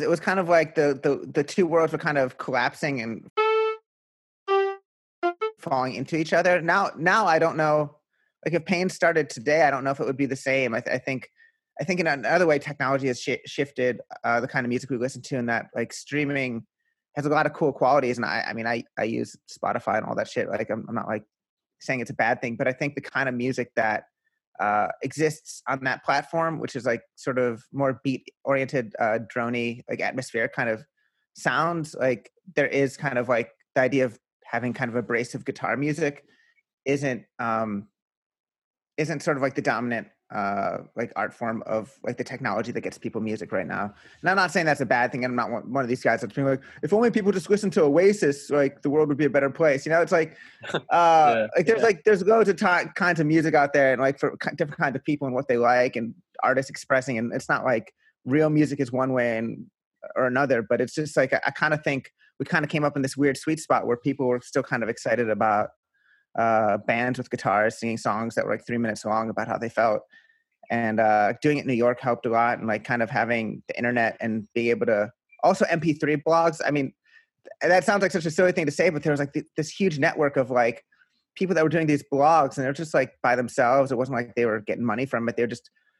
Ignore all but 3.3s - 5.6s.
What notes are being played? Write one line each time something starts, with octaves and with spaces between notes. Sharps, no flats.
A4
G4
F4
A4